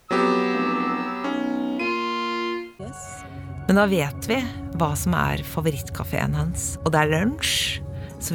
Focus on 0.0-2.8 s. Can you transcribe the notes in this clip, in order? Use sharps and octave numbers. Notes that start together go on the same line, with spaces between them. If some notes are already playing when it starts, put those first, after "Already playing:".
F2 F#3 B3 G4 E6
F1
B1 C#4
A#2 F4 D#7